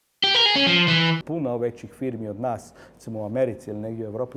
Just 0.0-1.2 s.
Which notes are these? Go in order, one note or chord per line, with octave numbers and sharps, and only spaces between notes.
G4
A#4
G#4
C#4
F3
E3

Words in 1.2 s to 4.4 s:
puno većih firmi od nas, recimo u Americi ili negdje u Europi,